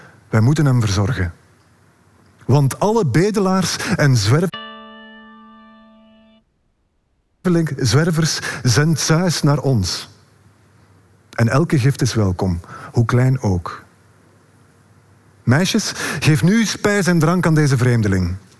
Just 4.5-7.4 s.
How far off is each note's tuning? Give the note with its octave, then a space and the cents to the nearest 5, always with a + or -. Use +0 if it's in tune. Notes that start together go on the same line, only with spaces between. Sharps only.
A3 +0 D5 +0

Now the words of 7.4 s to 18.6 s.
zwervers zendt Zeus naar ons. En elke gift is welkom, hoe klein ook. Meisjes, geef nu spijs en drank aan deze vreemdeling.